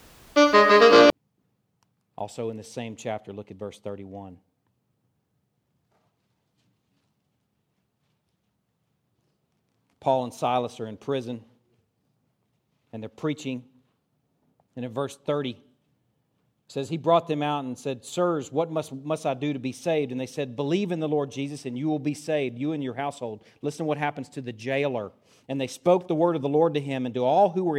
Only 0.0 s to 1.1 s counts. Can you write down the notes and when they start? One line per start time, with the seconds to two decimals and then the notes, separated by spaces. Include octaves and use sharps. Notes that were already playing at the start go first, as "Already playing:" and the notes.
0.37 D4
0.54 G#3
0.70 G#3
0.81 A#3
0.92 F3 A#3 D4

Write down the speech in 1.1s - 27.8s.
Also, in the same chapter, look at verse 31. Paul and Silas are in prison and they're preaching. And in verse 30, says he brought them out and said, Sirs, what must, must I do to be saved? And they said, Believe in the Lord Jesus, and you will be saved, you and your household. Listen to what happens to the jailer. And they spoke the word of the Lord to him and to all who were